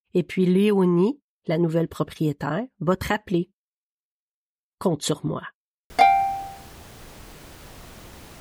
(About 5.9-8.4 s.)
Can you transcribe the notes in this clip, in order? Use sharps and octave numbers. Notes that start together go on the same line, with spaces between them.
F5 G5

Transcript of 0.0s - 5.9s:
et puis Léonie, la nouvelle propriétaire, va te rappeler. Compte sur moi.